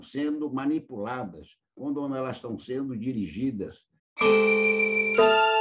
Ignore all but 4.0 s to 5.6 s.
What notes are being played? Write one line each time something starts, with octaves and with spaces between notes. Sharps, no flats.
C3 G#3 A3 D6 D7
A4 E5 A5 F6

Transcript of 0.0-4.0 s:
sendo manipuladas, quando elas estão sendo dirigidas